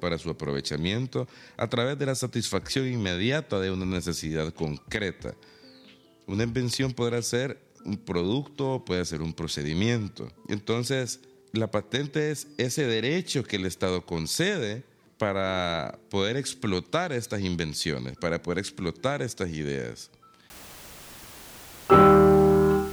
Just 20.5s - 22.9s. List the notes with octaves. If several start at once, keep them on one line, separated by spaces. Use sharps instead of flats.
D#2 G3 G4 E6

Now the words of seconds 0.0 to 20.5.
para su aprovechamiento a través de la satisfacción inmediata de una necesidad concreta. Una invención podrá ser un producto, puede ser un procedimiento. Entonces, la patente es ese derecho que el Estado concede para poder explotar estas invenciones, para poder explotar estas ideas